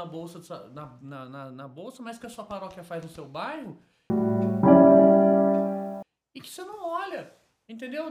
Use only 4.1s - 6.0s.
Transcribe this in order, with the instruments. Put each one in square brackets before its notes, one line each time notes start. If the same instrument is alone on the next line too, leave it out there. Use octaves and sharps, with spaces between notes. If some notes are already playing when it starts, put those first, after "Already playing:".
Already playing: [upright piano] A2 G3 F#4
G3 C#4 E4 G4 D5